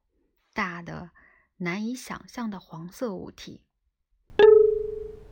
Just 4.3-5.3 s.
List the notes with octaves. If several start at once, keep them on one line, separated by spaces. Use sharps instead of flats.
G#4 A4